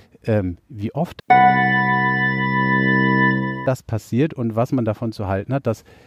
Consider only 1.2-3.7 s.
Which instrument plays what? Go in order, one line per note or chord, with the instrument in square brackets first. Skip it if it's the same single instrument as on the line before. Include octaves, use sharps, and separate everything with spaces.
[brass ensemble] C2 [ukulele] F#5 [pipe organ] B5 A6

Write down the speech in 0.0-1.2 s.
ähm, wie oft